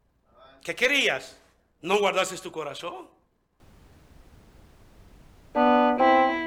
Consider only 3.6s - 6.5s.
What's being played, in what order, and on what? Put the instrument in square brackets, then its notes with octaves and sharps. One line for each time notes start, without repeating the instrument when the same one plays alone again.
[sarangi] B3 [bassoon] D4
[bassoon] C4 [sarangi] E4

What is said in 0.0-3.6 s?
¿Qué querías? No guardaste tu corazón.